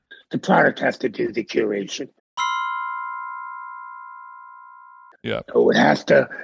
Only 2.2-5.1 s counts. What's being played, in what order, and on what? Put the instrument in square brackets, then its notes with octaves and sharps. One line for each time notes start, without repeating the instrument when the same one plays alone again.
[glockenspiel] B5 C6 E6 F6 C7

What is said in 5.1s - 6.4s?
Yeah. So it has to,